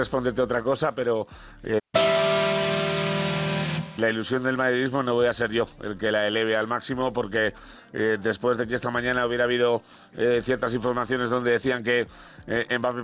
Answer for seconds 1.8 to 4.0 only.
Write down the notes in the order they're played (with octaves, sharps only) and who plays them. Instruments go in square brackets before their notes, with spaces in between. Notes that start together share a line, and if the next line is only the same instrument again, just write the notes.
[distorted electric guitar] D#2 F3 [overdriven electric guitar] G3 [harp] E5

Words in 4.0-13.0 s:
la ilusión del madridismo no voy a ser yo el que la eleve al máximo, porque eh, después de que esta mañana hubiera habido ciertas informaciones donde decían que Mbappé